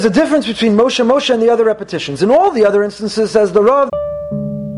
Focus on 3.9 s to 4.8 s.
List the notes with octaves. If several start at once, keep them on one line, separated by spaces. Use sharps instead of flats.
D2 D5
D3 G#3